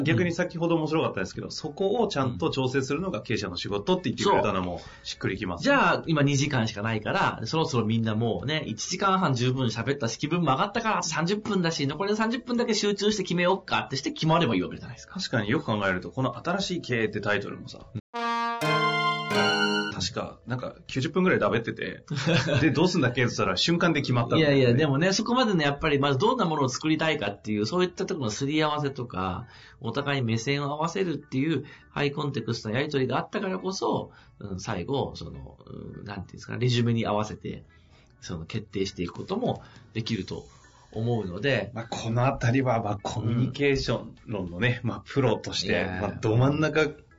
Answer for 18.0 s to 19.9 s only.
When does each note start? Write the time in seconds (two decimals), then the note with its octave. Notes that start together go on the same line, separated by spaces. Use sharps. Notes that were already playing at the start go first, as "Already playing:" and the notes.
18.14 A#3
18.61 D#3 A3 F5 C6
19.30 G#3 D#4 B4 G5 F6 F#6